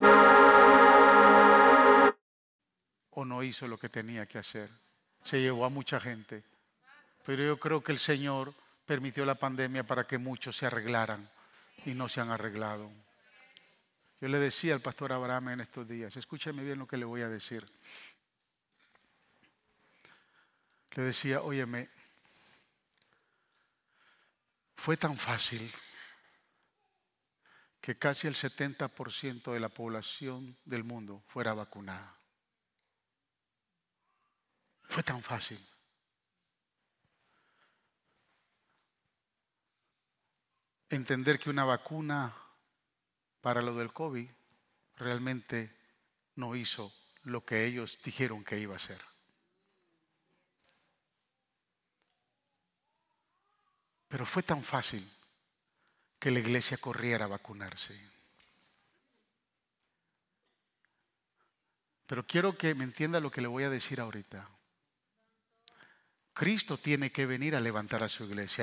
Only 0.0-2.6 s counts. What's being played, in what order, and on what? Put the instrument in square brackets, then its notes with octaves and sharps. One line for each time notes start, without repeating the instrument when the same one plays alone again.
[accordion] G#3 C4 C#4 G#4 A#4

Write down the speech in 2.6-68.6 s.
o no hizo lo que tenía que hacer. Se llevó a mucha gente. Pero yo creo que el Señor permitió la pandemia para que muchos se arreglaran y no se han arreglado. Yo le decía al pastor Abraham en estos días, escúcheme bien lo que le voy a decir. Le decía, óyeme, fue tan fácil que casi el 70% de la población del mundo fuera vacunada. Fue tan fácil. Entender que una vacuna para lo del COVID realmente no hizo lo que ellos dijeron que iba a hacer. Pero fue tan fácil que la iglesia corriera a vacunarse. Pero quiero que me entienda lo que le voy a decir ahorita. Cristo tiene que venir a levantar a su iglesia.